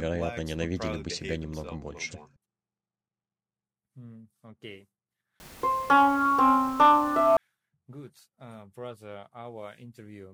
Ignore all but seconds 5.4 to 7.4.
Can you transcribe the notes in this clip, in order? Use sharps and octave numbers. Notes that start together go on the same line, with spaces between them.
C5
C#4
C4
D4
E5